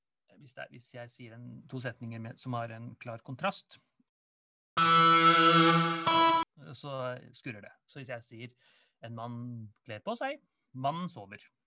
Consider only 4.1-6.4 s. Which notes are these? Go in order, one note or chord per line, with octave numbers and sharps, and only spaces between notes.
E3
E4